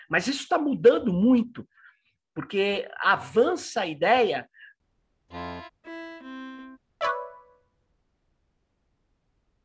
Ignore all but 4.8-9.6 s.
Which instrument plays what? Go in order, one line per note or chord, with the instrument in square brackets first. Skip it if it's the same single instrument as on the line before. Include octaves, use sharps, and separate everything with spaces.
[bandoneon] F2 [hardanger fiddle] E4 F4
[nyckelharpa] E4
C4
[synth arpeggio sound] B4 C#5 D5 E5